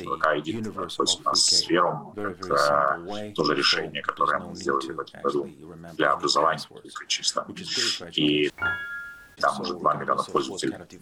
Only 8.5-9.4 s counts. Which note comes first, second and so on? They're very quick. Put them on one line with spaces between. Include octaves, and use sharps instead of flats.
C#7 F6 G#6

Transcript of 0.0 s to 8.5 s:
VK-ID используется у нас сферу, как тоже решение, которое мы сделали в этом году для образования только чисто. И